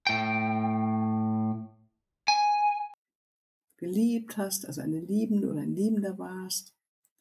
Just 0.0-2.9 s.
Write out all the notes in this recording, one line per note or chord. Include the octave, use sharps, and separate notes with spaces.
A2 G5
G#5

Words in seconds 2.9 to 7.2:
geliebt hast, also eine Liebende oder ein Liebender warst,